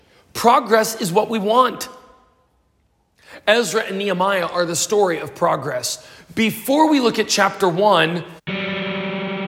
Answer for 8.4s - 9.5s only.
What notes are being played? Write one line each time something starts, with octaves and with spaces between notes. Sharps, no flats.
F#3 G3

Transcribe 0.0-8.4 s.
Progress is what we want. Ezra and Nehemiah are the story of progress. Before we look at chapter 1,